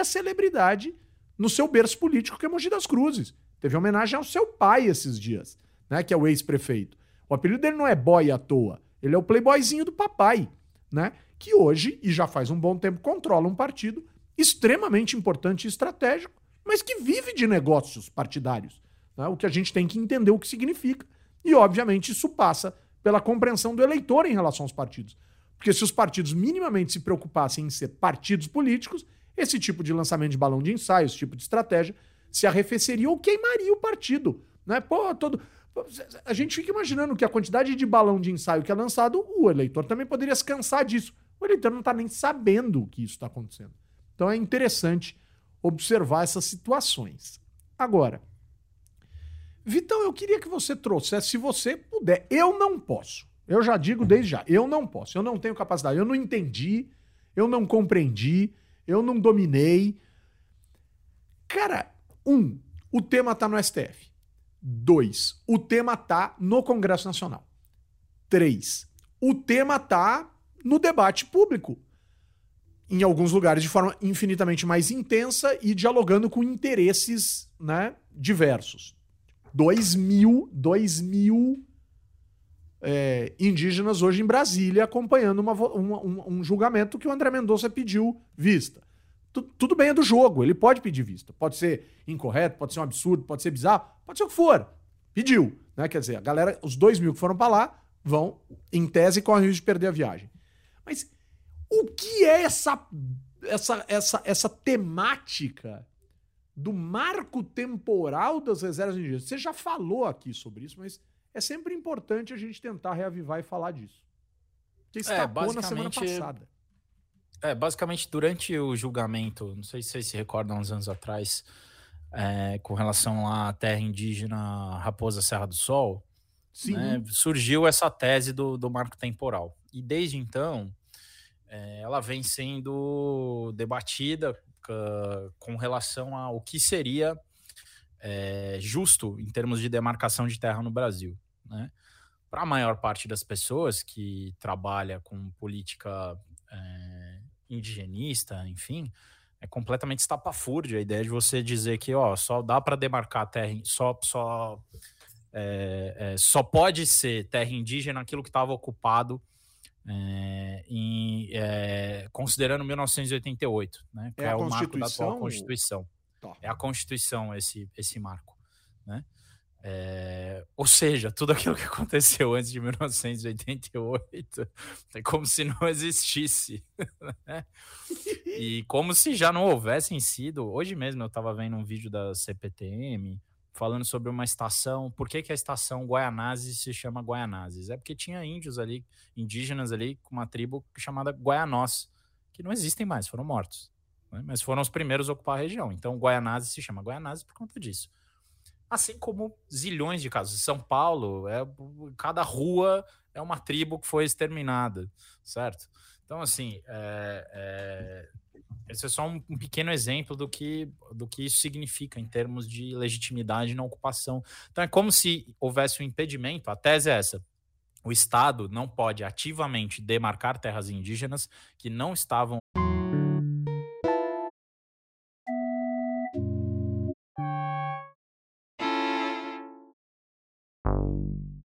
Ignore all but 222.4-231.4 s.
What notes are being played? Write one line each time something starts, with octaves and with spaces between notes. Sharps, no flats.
E2 A2 F#3 C6
D3
A#4
E4 F4 B4 A5
B3 E5
F#2 A#2 G#3
D3 C#5 G5
C#4 E4 F4 A4
G1